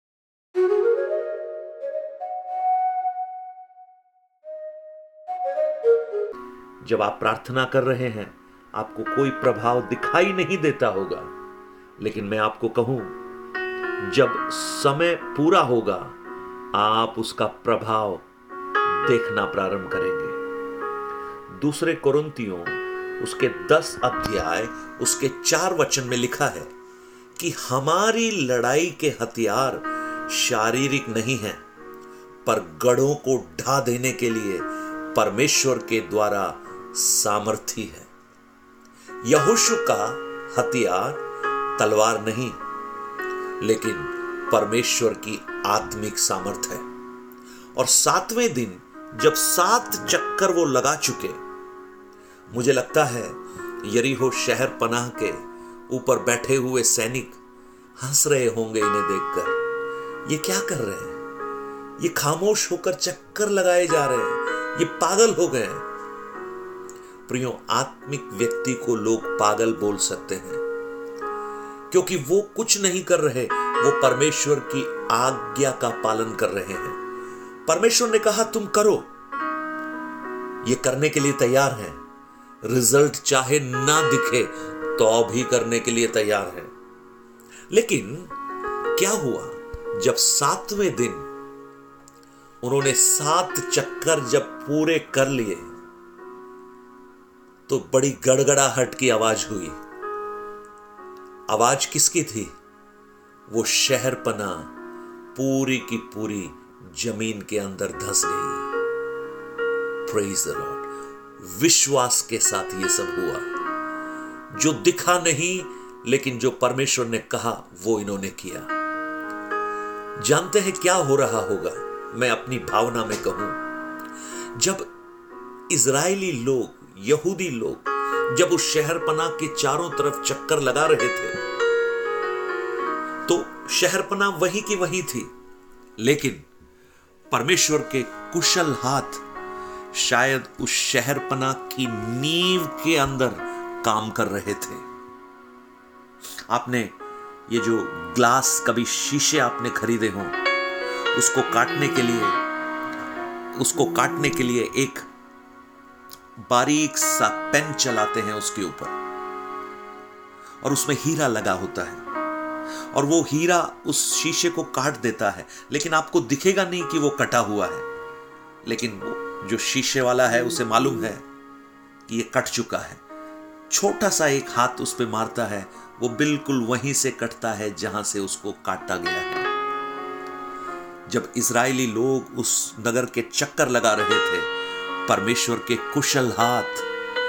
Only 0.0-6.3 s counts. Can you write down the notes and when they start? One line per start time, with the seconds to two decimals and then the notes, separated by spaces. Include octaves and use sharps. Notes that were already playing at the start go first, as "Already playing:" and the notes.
0.55 F#4
0.69 G#4
0.83 A#4
0.96 C#5
1.09 D#5
1.82 C#5
1.92 D#5
2.20 F#5
2.49 F#5
4.44 D#5
5.28 F#5
5.44 C#5
5.55 D#5
5.83 A#4
6.11 G#4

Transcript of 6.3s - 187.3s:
जब आप प्रार्थना कर रहे हैं, आपको कोई प्रभाव दिखाई नहीं देता होगा। लेकिन मैं आपको कहूँ, जब समय पूरा होगा, आप उसका प्रभाव देखना प्रारंभ करेंगे। दूसरे कुरंतियों उसके दस अध्याय, उसके चार वचन में लिखा है कि हमारी लड़ाई के हथियार शारीरिक नहीं है, पर गढ़ों को ढा देने के लिए परमेश्वर के द्वारा सामर्थ्य है। यहोशु का हथियार तलवार नहीं, लेकिन परमेश्वर की आत्मिक सामर्थ है। और सातवें दिन जब सात चक्कर वो लगा चुके, मुझे लगता है यरीहो शहर पनाह के ऊपर बैठे हुए सैनिक हंस रहे होंगे इन्हें देखकर। ये क्या कर रहे हैं? ये खामोश होकर चक्कर लगाए जा रहे हैं। ये पागल हो गए प्रियो, आत्मिक व्यक्ति को लोग पागल बोल सकते हैं। क्योंकि वो कुछ नहीं कर रहे, वो परमेश्वर की आज्ञा का पालन कर रहे हैं। परमेश्वर ने कहा, तुम करो। ये करने के लिए तैयार हैं। रिज़ल्ट चाहे ना दिखे तो भी करने के लिए तैयार हैं। लेकिन क्या हुआ? जब सातवें दिन उन्होंने सात चक्कर जब पूरे कर लिए तो बड़ी गड़गड़ाहट की आवाज़ हुई। आवाज़ किसकी थी? वो शहर पना पूरी की पूरी ज़मीन के अंदर धस गई। प्रेज द लॉर्ड विश्वास के साथ ये सब हुआ। जो दिखा नहीं, लेकिन जो परमेश्वर ने कहा, वो इन्होंने किया। जानते हैं क्या हो रहा होगा? मैं अपनी भावना में कहूँ, जब इज़राइली लोग, यहूदी लोग, जब उस शहर पना के चारों तरफ़ चक्कर लगा रहे थे तो शहर पना वही की वही थी। लेकिन परमेश्वर के कुशल हाथ शायद उस शहरपना की नींव के अंदर काम कर रहे थे। आपने ये जो ग्लास कभी शीशे आपने खरीदे हो, उसको काटने के लिए, उसको काटने के लिए एक बारीक सा पेन चलाते हैं उसके ऊपर। और उसमें हीरा लगा होता है। और वो हीरा उस शीशे को काट देता है। लेकिन आपको दिखेगा नहीं कि वो कटा हुआ है। लेकिन वो, जो शीशे वाला है, उसे मालूम है कि ये कट चुका है। छोटा सा एक हाथ उस पर मारता है। वो बिल्कुल वहीं से कटता है जहाँ से उसको काटा गया है। जब इसराइली लोग उस नगर के चक्कर लगा रहे थे, परमेश्वर के कुशल हाथ